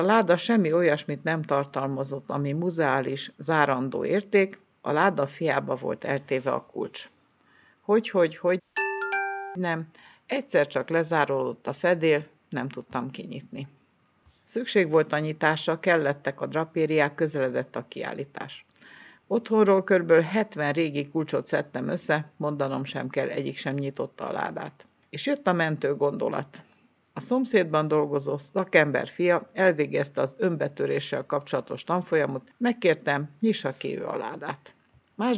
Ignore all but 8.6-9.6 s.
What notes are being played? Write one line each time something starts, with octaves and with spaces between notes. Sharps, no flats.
G4 A5 A6
F6
G5 G6